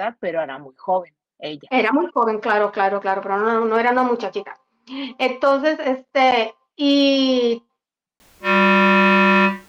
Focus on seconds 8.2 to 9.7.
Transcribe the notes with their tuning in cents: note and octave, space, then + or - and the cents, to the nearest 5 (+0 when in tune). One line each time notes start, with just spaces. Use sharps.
G3 +0 F#4 -40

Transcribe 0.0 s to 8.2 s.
edad, pero era muy joven ella. Era muy joven, claro, claro, claro, pero no, no era una muchachita. Entonces, este, y